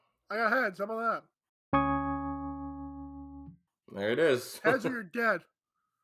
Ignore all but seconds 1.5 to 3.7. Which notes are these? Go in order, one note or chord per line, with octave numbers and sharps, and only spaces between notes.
D2 C#4 G#5 C#6 D#6 G#6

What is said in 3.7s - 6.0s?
There it is. or you're dead.